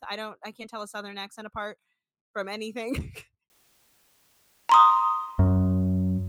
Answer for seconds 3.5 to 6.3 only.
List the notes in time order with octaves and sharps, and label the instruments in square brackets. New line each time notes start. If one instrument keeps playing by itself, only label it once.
[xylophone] A#5 C6 D#6
[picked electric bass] F#2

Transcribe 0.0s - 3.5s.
I don't, I can't tell a southern accent apart from anything.